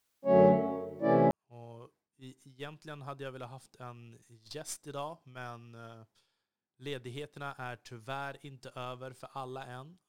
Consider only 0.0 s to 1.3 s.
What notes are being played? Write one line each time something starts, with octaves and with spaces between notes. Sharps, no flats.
F#2 D3 F#3 A3 C#4 C#5
C3 E3 A3 C#4 E4 D5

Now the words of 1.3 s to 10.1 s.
Och egentligen hade jag velat haft en gäst idag, men eh, ledigheterna är tyvärr inte över för alla än.